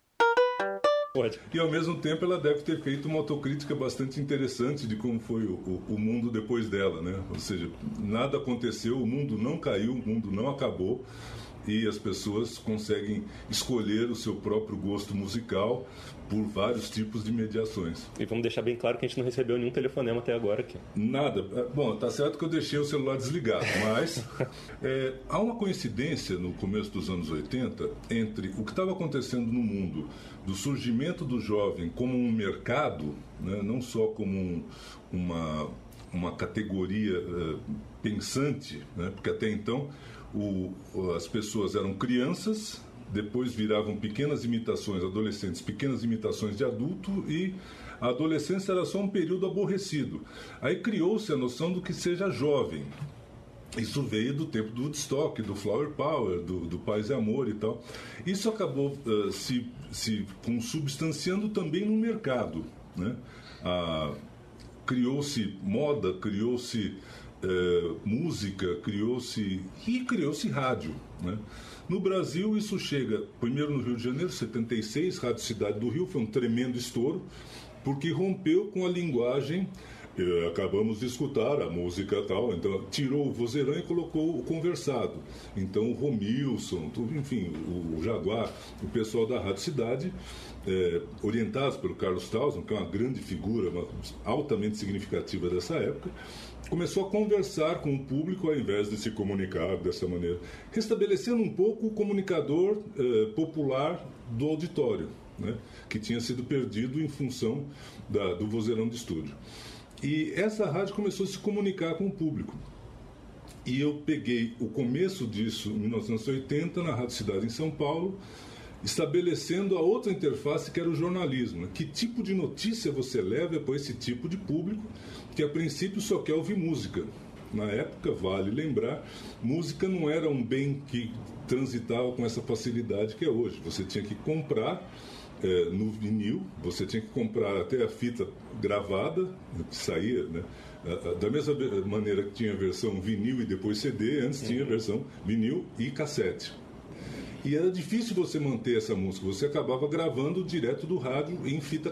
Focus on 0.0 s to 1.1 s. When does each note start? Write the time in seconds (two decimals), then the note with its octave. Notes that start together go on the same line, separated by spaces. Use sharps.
0.20 A#4
0.37 B4
0.60 G3
0.84 D5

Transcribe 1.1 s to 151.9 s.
não pode. E ao mesmo tempo ela deve ter feito uma autocrítica bastante interessante de como foi o, o, o mundo depois dela, né? Ou seja, nada aconteceu, o mundo não caiu, o mundo não acabou e as pessoas conseguem escolher o seu próprio gosto musical por vários tipos de mediações. E vamos deixar bem claro que a gente não recebeu nenhum telefonema até agora aqui. Nada. É, bom, tá certo que eu deixei o celular desligado, mas é, há uma coincidência no começo dos anos 80 entre o que estava acontecendo no mundo, do surgimento do jovem como um mercado, né, não só como um, uma, uma categoria uh, pensante, né, porque até então o, as pessoas eram crianças, depois viravam pequenas imitações, adolescentes, pequenas imitações de adulto e a adolescência era só um período aborrecido. Aí criou-se a noção do que seja jovem. Isso veio do tempo do Woodstock, do Flower Power, do, do Paz e Amor e tal. Isso acabou uh, se, se consubstanciando também no mercado. Né? Ah, criou-se moda, criou-se é, música, criou-se e criou-se rádio. Né? No Brasil, isso chega primeiro no Rio de Janeiro, 76, Rádio Cidade do Rio, foi um tremendo estouro, porque rompeu com a linguagem. Eh, acabamos de escutar a música tal, então tirou o vozeirão e colocou o conversado. Então o Romilson, tudo, enfim, o, o Jaguar, o pessoal da Rádio Cidade é, orientados pelo Carlos Tauson, que é uma grande figura, uma, altamente significativa dessa época, começou a conversar com o público ao invés de se comunicar dessa maneira, restabelecendo um pouco o comunicador eh, popular do auditório, né, que tinha sido perdido em função da, do vozeirão de estúdio. E essa rádio começou a se comunicar com o público. E eu peguei o começo disso em 1980 na Rádio Cidade em São Paulo, estabelecendo a outra interface que era o jornalismo. Que tipo de notícia você leva para esse tipo de público que a princípio só quer ouvir música. Na época, vale lembrar, música não era um bem que transitava com essa facilidade que é hoje. Você tinha que comprar é, no vinil, você tinha que comprar até a fita gravada, que saía, né? Da mesma maneira que tinha a versão vinil e depois CD, antes tinha a versão vinil e cassete. E era difícil você manter essa música, você acabava gravando direto do rádio em fita